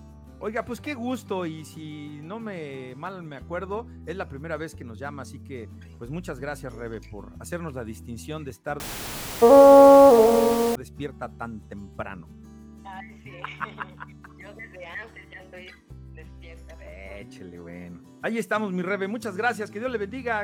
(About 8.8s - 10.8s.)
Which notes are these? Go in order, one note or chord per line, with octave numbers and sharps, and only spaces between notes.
A#3
C#4
A#3
A3
A#3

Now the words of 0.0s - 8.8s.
Oiga, pues qué gusto y si no me mal me acuerdo, es la primera vez que nos llama, así que pues muchas gracias Rebe por hacernos la distinción de estar